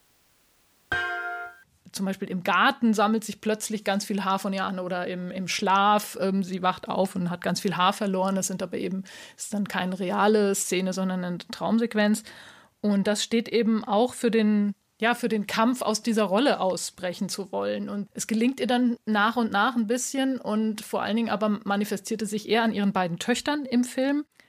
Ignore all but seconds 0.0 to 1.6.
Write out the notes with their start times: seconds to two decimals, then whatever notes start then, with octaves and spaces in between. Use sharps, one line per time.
0.92 F4 G#4 A#4 G6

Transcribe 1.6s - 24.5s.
zum Beispiel im Garten sammelt sich plötzlich ganz viel Haar von ihr an oder im, im Schlaf, ähm, sie wacht auf und hat ganz viel Haar verloren. Das sind aber eben, ist dann keine reale Szene, sondern eine Traumsequenz. Und das steht eben auch für den ja, für den Kampf aus dieser Rolle ausbrechen zu wollen. Und es gelingt ihr dann nach und nach ein bisschen und vor allen Dingen aber manifestierte sich eher an ihren beiden Töchtern im Film,